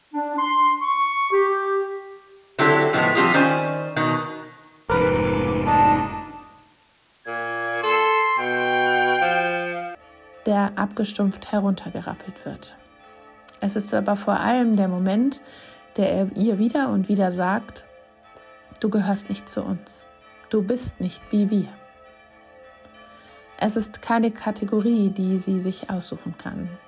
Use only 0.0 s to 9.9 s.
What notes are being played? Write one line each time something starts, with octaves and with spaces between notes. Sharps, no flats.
D4
C6
C#6
G4
D3 F#3 C4 E4 G4 A4
A2 F3 G#3 B3
F3 G3 C4 F4 G4 G#4
D#3 C#4 C5 D5 G#5
B2 D#3
F1 G#2 A#4 B4 D6
D4 D#4 A5
A#2 G#6
A4 C6
B2 G5
F3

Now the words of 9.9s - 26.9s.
der abgestumpft heruntergerappelt wird. Es ist aber vor allem der Moment, der ihr wieder und wieder sagt, du gehörst nicht zu uns, du bist nicht wie wir. Es ist keine Kategorie, die sie sich aussuchen kann,